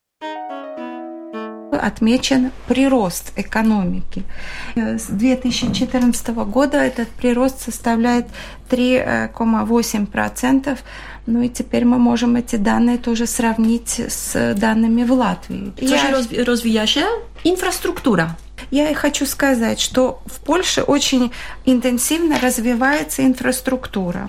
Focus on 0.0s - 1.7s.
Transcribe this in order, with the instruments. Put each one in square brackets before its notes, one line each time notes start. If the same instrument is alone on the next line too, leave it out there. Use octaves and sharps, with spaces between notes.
[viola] D#4 [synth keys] G#4
[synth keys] F#5
[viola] C#4 [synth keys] E5
[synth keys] D#5
[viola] B3 [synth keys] E4
[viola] A3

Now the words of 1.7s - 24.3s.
отмечен прирост экономики. С 2014 года этот прирост составляет 3,8%. Ну и теперь мы можем эти данные тоже сравнить с данными в Латвии. Co się rozwija się? Infrastruktura. Я и хочу сказать, что w Polsce очень intensywnie развивается infrastruktura.